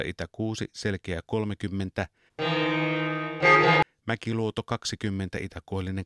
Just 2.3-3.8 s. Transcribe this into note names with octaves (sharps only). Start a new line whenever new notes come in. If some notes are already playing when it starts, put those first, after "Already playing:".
D#3 E3
D#3 F3 G#4
D#3 E3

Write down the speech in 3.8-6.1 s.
Mäkiluoto 20, Itäkoillinen